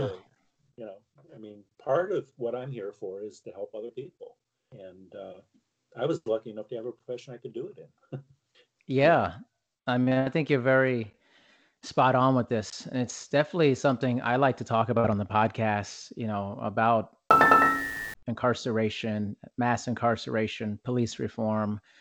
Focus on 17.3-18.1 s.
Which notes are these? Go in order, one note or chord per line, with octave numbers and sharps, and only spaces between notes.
E6
A6
E6
A#6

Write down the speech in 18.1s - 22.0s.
incarceration, mass incarceration, police reform,